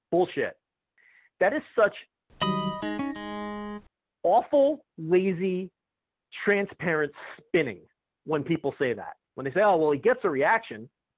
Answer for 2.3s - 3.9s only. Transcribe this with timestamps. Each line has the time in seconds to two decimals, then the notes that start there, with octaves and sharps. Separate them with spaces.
2.42 D#3 F#3 G3 D#5 B5 D#6
2.82 G#3 D#4 A#6
2.99 C#4
3.16 G#3